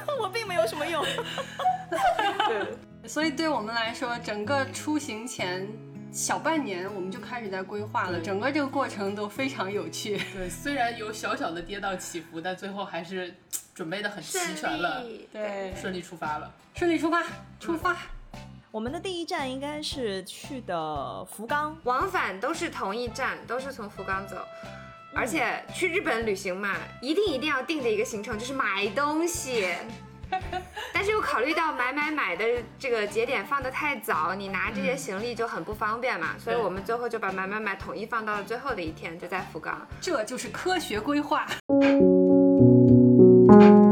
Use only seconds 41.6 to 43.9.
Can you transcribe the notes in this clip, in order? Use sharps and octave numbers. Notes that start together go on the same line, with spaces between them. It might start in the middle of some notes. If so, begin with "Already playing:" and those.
C#4
F#3
C#4
B2
B2
F#3
G#3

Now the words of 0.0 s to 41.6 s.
我并没有什么用。所以对我们来说，整个出行前小半年我们就开始在规划了，整个这个过程都非常有趣。对，虽然有小小的跌宕起伏，但最后还是准备的很齐全了，对，顺利出发了。顺利出发，出发。我们的第一站应该是去的福冈，往返都是同一站，都是从福冈走。而且去日本旅行嘛，一定一定要定的一个行程就是买东西。但是又考虑到买买买的这个节点放得太早，你拿这些行李就很不方便嘛，所以我们最后就把买买买统一放到了最后的一天，就在福冈。这就是科学规划。